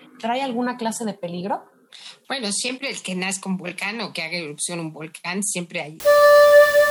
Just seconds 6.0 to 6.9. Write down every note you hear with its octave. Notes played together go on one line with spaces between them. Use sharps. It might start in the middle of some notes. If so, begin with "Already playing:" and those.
D5